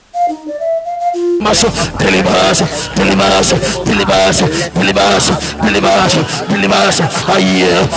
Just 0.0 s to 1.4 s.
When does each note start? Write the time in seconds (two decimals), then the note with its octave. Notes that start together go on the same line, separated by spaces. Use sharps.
0.14 F5
0.29 D#4
0.48 D5
0.60 E5
0.85 F5
1.00 F5
1.14 F4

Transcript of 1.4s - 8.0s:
ma so delibas delibas delibas delibas delibas delibas ayɛ